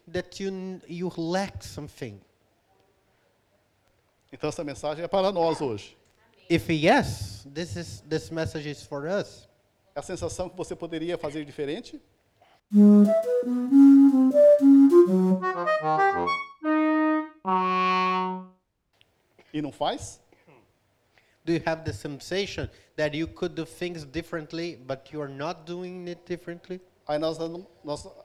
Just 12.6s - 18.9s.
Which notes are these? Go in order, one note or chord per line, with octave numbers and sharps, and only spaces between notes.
G#3
E5
B4
B3
C#4
C4
D5
C#4
F4
F#3
F#4
F3
D#5
D#3
G4
F2
C#6
D#4
F#3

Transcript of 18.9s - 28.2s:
e não faz? Do you have the sensation that you could do things differently, but you are not doing it differently? Aí nós, nós,